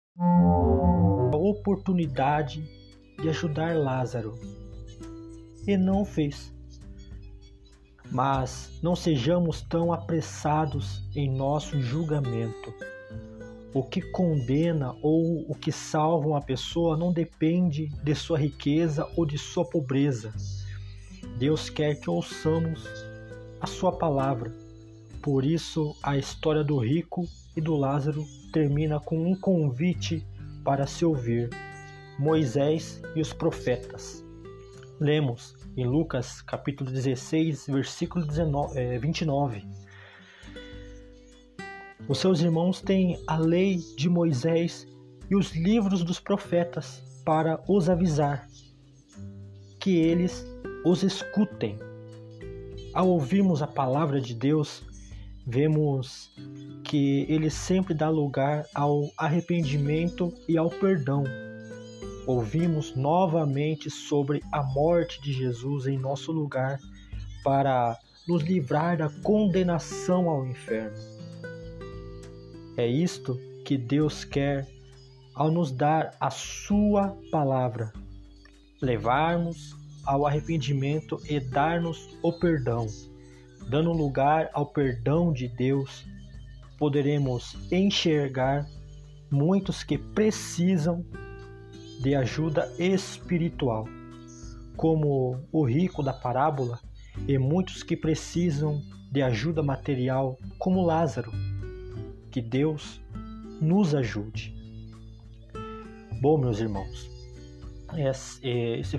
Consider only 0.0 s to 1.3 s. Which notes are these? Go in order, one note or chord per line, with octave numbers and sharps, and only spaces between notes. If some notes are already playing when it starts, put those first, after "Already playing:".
F3
F2
D#2
F3
G2
B2